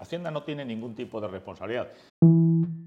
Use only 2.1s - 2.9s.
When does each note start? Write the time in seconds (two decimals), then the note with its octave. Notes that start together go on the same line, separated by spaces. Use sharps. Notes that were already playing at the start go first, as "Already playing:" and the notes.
2.22 E3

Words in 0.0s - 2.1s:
Hacienda no tiene ningún tipo de responsabilidad,